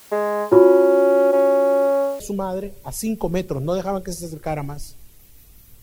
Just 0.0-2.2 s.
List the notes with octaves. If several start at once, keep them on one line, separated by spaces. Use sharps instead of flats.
G#3
C#4 F4 F#4
C#4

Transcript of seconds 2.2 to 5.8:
su madre, a 5 metros, no dejaban que se acercara más.